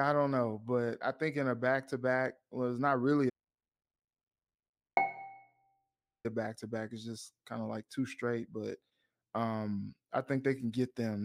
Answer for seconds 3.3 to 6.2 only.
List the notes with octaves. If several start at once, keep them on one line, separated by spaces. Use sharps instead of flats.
G5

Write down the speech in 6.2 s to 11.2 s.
a back to back. It's just kind of like two straight. But um, I think they can get them.